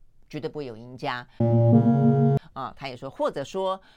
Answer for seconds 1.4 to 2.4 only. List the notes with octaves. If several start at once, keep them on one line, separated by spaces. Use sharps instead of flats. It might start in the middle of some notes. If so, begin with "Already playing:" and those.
Already playing: A#2 A#3
C#3 A#3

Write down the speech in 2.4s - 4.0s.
啊！他也说，或者说